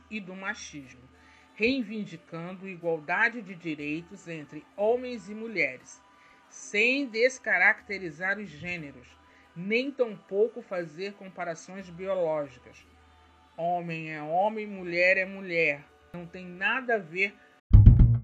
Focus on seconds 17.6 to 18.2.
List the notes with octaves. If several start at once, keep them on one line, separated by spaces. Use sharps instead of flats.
G#2
A#2
A#2